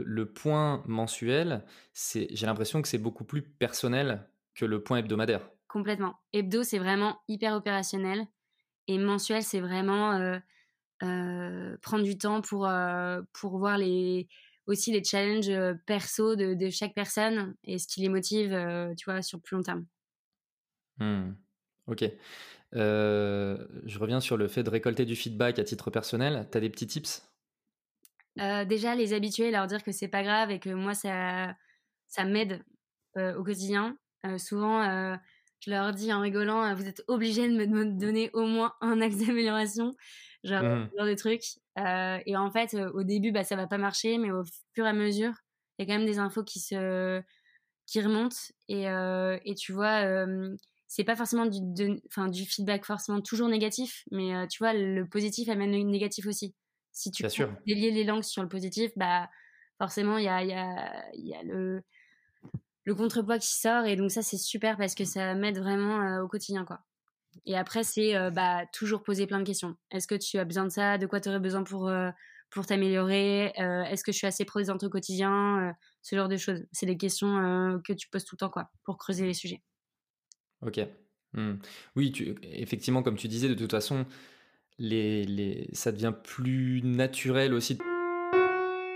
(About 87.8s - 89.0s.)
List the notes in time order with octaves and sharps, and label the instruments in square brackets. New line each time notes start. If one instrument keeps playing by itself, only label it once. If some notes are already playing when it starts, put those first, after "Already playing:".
Already playing: [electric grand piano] F4
F#4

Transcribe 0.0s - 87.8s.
le point mensuel, j'ai l'impression que c'est beaucoup plus personnel que le point hebdomadaire. Complètement. Hebdo, c'est vraiment hyper opérationnel, et mensuel, c'est vraiment euh, euh, prendre du temps pour pour voir les aussi les challenges euh, perso de, de chaque personne et ce qui les motive, euh, tu vois, sur plus long terme. Hmm. Ok. Euh, je reviens sur le fait de récolter du feedback à titre personnel. Tu as des petits tips? Euh, Déjà, les habituer, leur dire que c'est pas grave et que moi, ça, ça m'aide euh, au quotidien. souvent, je leur dis en rigolant, vous êtes obligés de me donner au moins un axe d'amélioration genre, mmh. genre de trucs. Euh, et en fait, euh, au début, bah, ça va pas marcher, mais au fur et à mesure, il y a quand même des infos qui se, qui remontent. Et, euh, et tu vois, euh, c'est pas forcément du, enfin, du feedback forcément toujours négatif, mais euh, tu vois, le positif amène le négatif aussi. Si tu délier les langues sur le positif, bah, forcément, il y a, il y a, il y a le, le contrepoids qui sort et donc ça c'est super parce que ça m'aide vraiment au quotidien quoi. Et après, c'est euh, bah, toujours poser plein de questions. Est-ce que tu as besoin de ça? De quoi tu aurais besoin pour, euh, pour t'améliorer? Euh, Est-ce que je suis assez présente au quotidien? Ce genre de choses. C'est des questions que tu poses tout le temps, quoi, pour creuser les sujets. Ok. Hmm. Oui, effectivement, comme tu disais, de toute façon, les, les, ça devient plus naturel aussi de